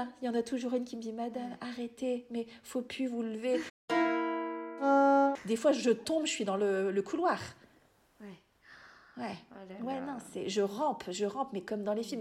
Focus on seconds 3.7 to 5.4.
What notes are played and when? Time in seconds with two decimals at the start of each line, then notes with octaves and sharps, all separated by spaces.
3.90 A#3 E4
4.80 C#4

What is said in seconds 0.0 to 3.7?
hein. Il y en a toujours une qui me dit Madame, arrêtez, mais faut plus vous lever.